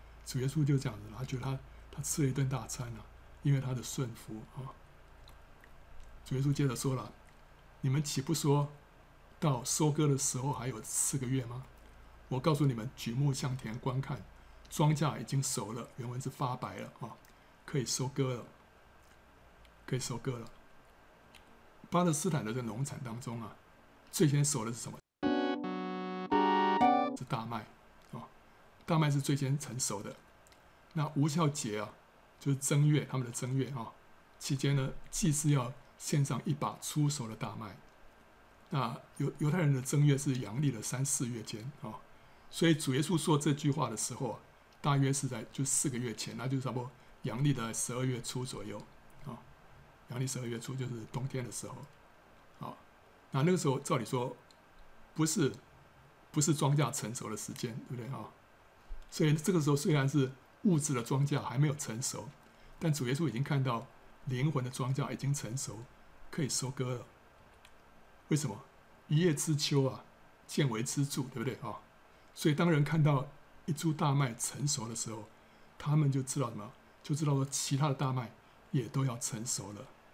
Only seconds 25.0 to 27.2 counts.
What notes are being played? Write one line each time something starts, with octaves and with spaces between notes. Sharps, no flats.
B3 C#4 D4 F#4
F#3
G3 D4 F#4 G#4 A#5
B3 C#4 D5 F#5 G5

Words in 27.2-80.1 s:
是大麦，大麦是最先成熟的。那无酵节啊，就是正月，他们的正月啊，期间呢，祭司要献上一把初熟的大麦。”那犹犹太人的正月是阳历的三四月间啊，所以主耶稣说这句话的时候啊，大约是在就四个月前，那就差不多阳历的十二月初左右啊，阳历十二月初就是冬天的时候，啊，那那个时候照理说不是不是庄稼成熟的时间，对不对啊？所以这个时候虽然是物质的庄稼还没有成熟，但主耶稣已经看到灵魂的庄稼已经成熟，可以收割了。为什么一叶知秋啊，见微知著，对不对啊？所以当人看到一株大麦成熟的时候，他们就知道什么？就知道说其他的大麦也都要成熟了，